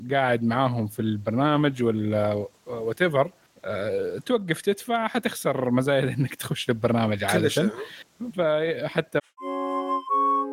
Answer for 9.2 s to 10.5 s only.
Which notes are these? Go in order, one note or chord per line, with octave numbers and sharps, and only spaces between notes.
C#4 F#4 C#5 C6
C#4 G#4 C5 C#6